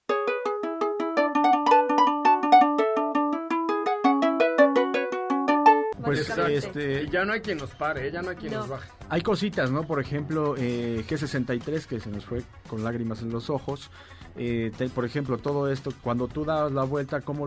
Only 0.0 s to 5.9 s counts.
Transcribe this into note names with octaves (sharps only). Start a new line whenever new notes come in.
G#4 C#5
B4
G#4
E4
G#4
E4
D4 D5
D4
F#5
D4
B5
B4 A5
D4
B5
D4
F#4 A5
D4
F#5
D4
A4 E5
D4
D4
E4
E4
G#4
G#4 F#5
C#4 F#5
E4 E5
B4 E5
C#4 D5
F#4 B4
B4 C#5
F#4
C#4
D4 D5
A4 A5